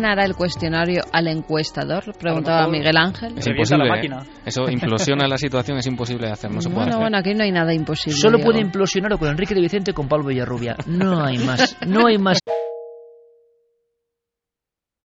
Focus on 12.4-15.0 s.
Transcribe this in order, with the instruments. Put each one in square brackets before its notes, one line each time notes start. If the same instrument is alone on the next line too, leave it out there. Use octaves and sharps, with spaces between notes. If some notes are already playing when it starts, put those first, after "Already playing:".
[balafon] A#4 D#5 E5 G#5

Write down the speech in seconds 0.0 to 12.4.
hará el cuestionario al encuestador? Preguntaba Miguel Ángel. Es la imposible. máquina. ¿eh? Eso implosiona la situación, es imposible de hacer, no se puede bueno, hacer. bueno, aquí no hay nada imposible. Solo Diego. puede implosionar o con Enrique de Vicente o con Pablo Villarrubia. No hay más, no hay más